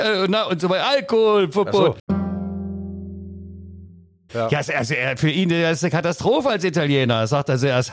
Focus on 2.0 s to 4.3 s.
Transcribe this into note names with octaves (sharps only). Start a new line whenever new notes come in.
F2 G3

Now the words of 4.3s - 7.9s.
So, ja, ja also, für ihn das ist eine Katastrophe als Italiener. Er sagt, also er ist